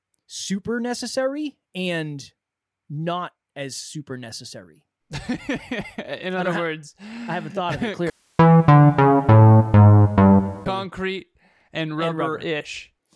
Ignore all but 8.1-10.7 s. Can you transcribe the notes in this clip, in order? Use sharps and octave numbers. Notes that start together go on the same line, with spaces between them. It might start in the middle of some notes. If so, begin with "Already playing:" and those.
E3
D3
C#3
A2
G#2
G2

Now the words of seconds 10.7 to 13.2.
concrete and rubber ish.